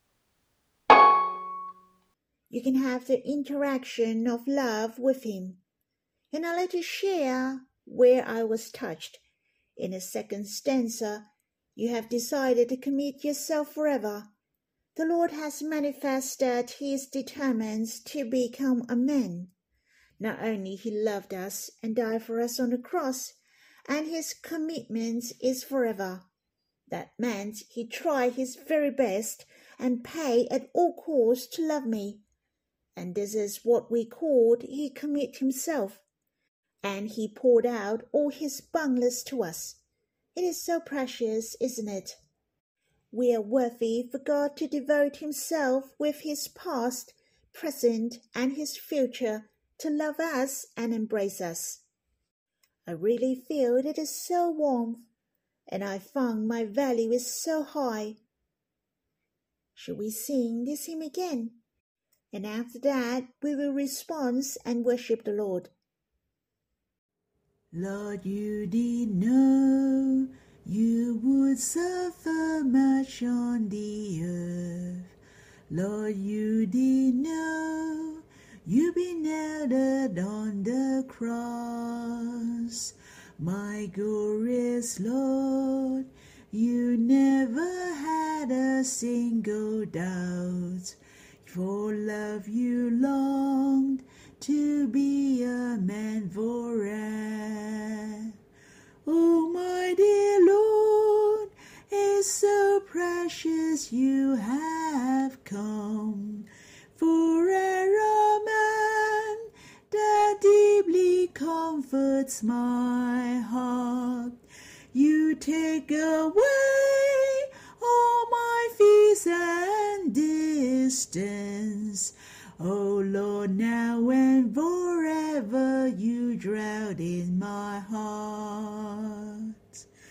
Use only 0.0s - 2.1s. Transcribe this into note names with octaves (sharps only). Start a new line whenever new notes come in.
F#3 G#4 C#6